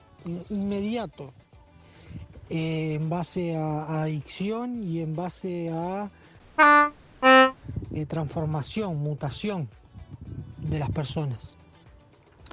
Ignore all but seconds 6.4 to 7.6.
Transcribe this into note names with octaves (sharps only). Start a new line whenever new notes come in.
D#4
D4
C4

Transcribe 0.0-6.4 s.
in- inmediato eh, en base a, adicción y en base a